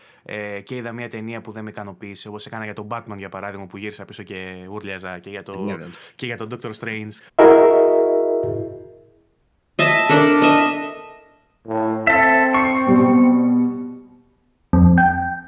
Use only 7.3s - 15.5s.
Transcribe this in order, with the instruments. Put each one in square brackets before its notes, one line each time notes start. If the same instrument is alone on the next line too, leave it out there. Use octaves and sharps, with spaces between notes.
[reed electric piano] E4 F#4 G#4 A#4 D#5 E5
[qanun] D#5 E5 A5
D4 A4 A#4
D#5 E5
[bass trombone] A2
[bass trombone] C4 [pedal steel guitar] A4 E5
[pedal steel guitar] C#6 [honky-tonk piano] C7
[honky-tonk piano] B2 G3
[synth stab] F2
G5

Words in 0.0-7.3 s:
Ε, και είδα μια ταινία που δεν με ικανοποίησε. Όπως έκανα για τον Batman για παράδειγμα που γύρισα πίσω και ούρλιαζα και για, το, ναι, ναι. και για τον Doctor Strange.